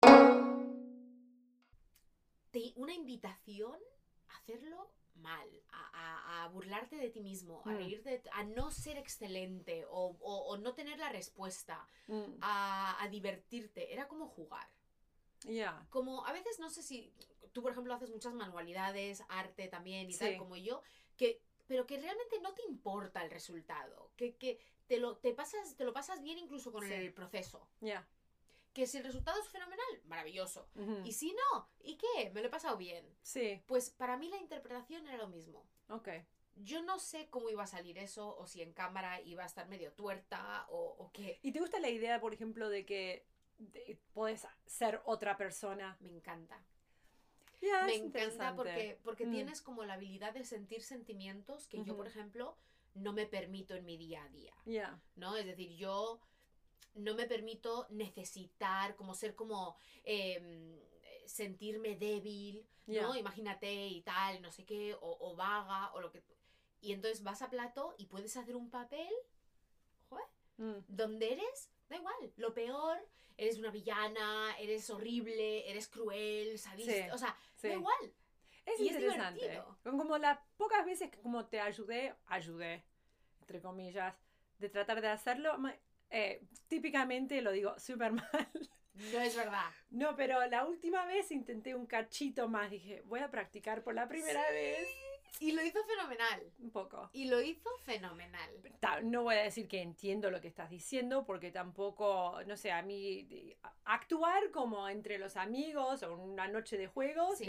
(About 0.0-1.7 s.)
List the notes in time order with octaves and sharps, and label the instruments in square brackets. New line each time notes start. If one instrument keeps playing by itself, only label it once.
[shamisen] B3 C#4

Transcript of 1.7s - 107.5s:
te- una invitación a hacerlo mal, a, a- a burlarte de ti mismo, a Mm. reírte, de a no ser excelente o, o- o no tener la respuesta, Mm, a, a divertirte. Era como jugar. Ya. Como a veces, no sé si tú, por ejemplo, haces muchas manualidades, arte también y Sí. tal, como yo, que, pero que realmente no te importa el resultado, que, que te, lo, te, pasas, te lo pasas bien incluso con Sí. el proceso. Ya. Que si el resultado es fenomenal, maravilloso. Y si no, ¿y qué? Me lo he pasado bien. Sí. Pues para mí la interpretación era lo mismo. Ok. Yo no sé cómo iba a salir eso, o si en cámara iba a estar medio tuerta, o, o qué. ¿Y te gusta la idea, por ejemplo, de que de- puedes ser otra persona? Me encanta. Ya, Me encanta porque, porque Mm. tienes como la habilidad de sentir sentimientos que yo, por ejemplo, no me permito en mi día a día. Ya. ¿no? Es decir, yo no me permito necesitar, como ser como em, sentirme débil, ¿no? Imagínate y tal, no sé qué, o, o vaga, o lo que... Y entonces vas a plato y puedes hacer un papel, joder, Mm. donde eres, da igual, lo peor, eres una villana, eres horrible, eres cruel, sadista, Sí, o sea, Sí. da igual. Es Y es interesante. divertido. Con como las pocas veces que como te ayudé, ayudé, entre comillas, de tratar de hacerlo, eh, típicamente lo digo súper mal. No es verdad. No, pero la última vez intenté un cachito más. Dije, voy a practicar por la primera vez. Y lo hizo fenomenal. Un poco. Y lo hizo fenomenal. No voy a decir que entiendo lo que estás diciendo, porque tampoco, no sé, a mí actuar como entre los amigos o una noche de juegos Sí.